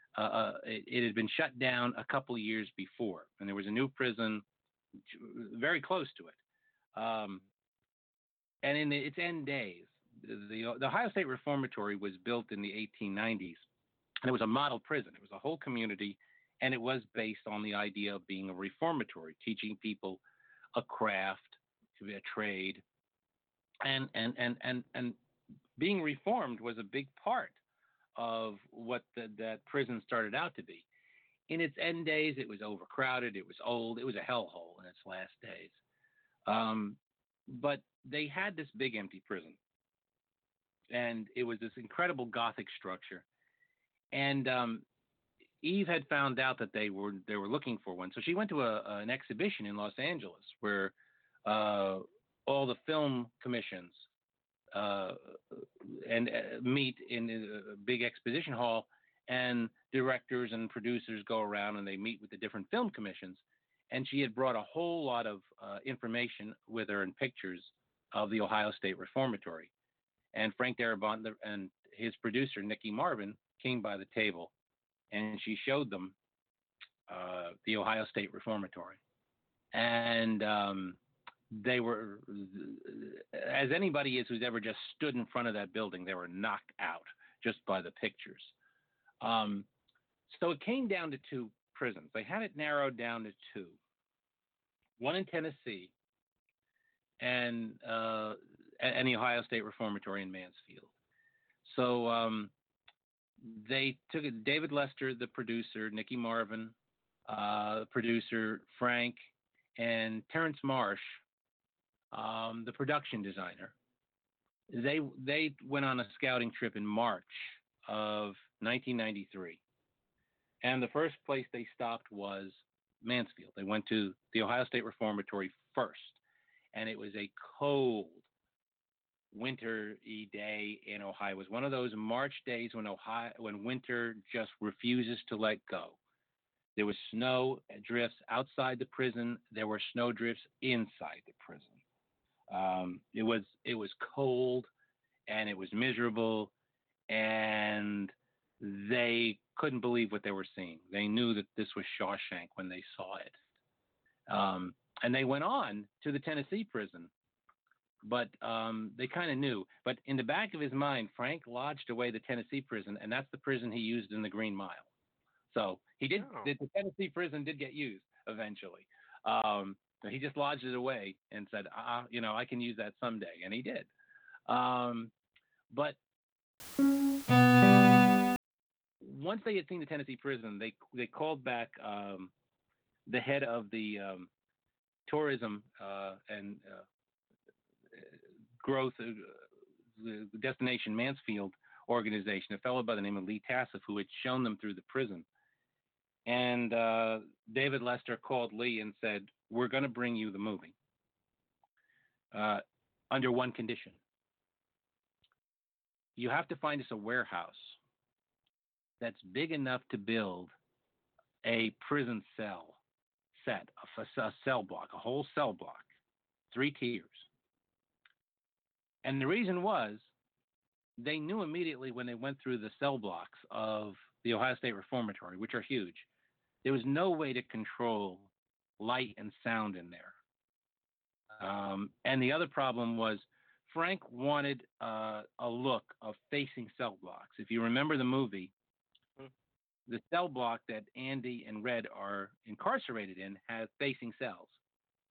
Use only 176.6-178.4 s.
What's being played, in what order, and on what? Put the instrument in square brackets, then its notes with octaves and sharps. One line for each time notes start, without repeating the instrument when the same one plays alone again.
[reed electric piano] C#4
[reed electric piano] B2 [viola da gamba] B3
[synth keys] G3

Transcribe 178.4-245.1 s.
once they had seen the Tennessee prison, they they called back um, the head of the um, tourism uh, and uh, growth, uh, the destination Mansfield organization, a fellow by the name of Lee Tasseff, who had shown them through the prison. And uh, David Lester called Lee and said, "We're going to bring you the movie." Uh, under one condition. You have to find us a warehouse that's big enough to build a prison cell set, a, a cell block, a whole cell block, three tiers. And the reason was they knew immediately when they went through the cell blocks of the Ohio State Reformatory, which are huge, there was no way to control light and sound in there. Um, and the other problem was Frank wanted uh, a look of facing cell blocks. If you remember the movie, hmm. the cell block that Andy and Red are incarcerated in has facing cells.